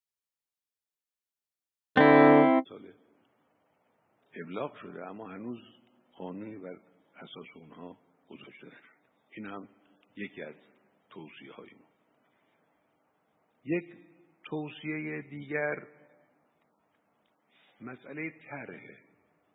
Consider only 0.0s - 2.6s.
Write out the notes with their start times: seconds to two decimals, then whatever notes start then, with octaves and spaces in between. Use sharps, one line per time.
1.97 D3 C4 E4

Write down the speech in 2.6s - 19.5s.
ساله ابلاغ شده. اما هنوز قانونی بر اساس اونها گذاشته نشده. این هم یکی از توصیه های ما یک توصیه دیگر مسئله طرحه.